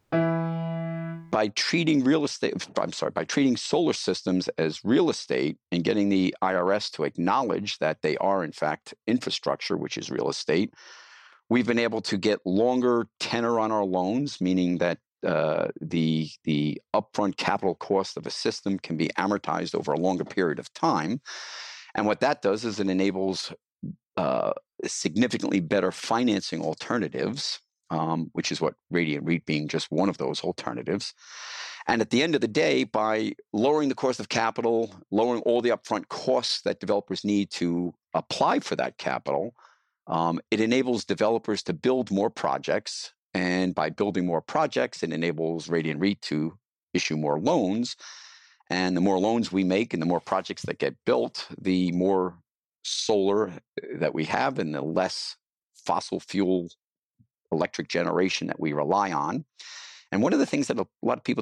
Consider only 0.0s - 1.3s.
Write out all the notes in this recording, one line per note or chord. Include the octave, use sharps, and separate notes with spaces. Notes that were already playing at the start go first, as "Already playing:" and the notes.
E3 E4